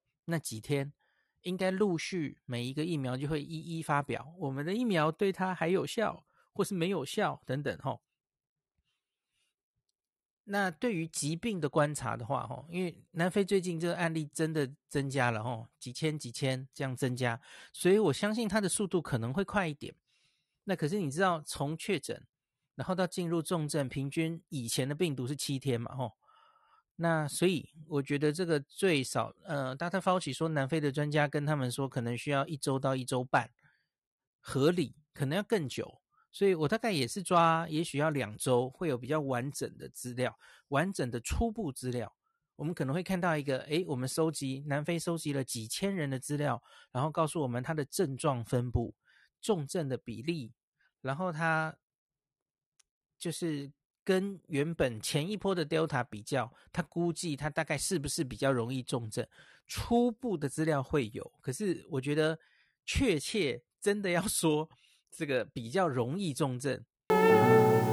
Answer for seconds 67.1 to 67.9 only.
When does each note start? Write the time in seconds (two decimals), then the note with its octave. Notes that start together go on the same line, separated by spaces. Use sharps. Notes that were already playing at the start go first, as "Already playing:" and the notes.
Already playing: F#3 G3 A4
67.29 A2
67.41 B2
67.51 A2
67.71 A2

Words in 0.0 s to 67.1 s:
那几天，应该陆续每一个疫苗就会一一发表，我们的疫苗对它还有效，或是没有效等等哈。那对于疾病的观察的话，哈，因为南非最近这个案例真的增加了，哈，几千几千这样增加，所以我相信它的速度可能会快一点。那可是你知道，从确诊然后到进入重症，平均以前的病毒是七天嘛，哈。那所以我觉得这个最少，呃，Dr. Fauci 说，南非的专家跟他们说，可能需要一周到一周半，合理，可能要更久。所以我大概也是抓，也许要两周会有比较完整的资料，完整的初步资料。我们可能会看到一个，诶，我们收集南非收集了几千人的资料，然后告诉我们他的症状分布、重症的比例，然后他就是 跟原本前一波的 Delta 比较，他估计他大概是不是比较容易重症？初步的资料会有，可是我觉得确切真的要说这个比较容易重症，